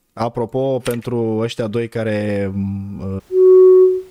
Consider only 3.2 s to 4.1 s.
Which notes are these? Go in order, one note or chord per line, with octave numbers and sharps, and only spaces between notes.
F#4